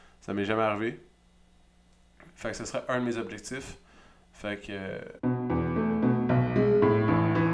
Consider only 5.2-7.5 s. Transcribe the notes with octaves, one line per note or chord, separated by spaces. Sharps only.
B2
E2
A3
B2
B1
G#3
A2
A1
E3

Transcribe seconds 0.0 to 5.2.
Ça m'est jamais arrivé. Fait que ce serait un de mes objectifs. Fait que,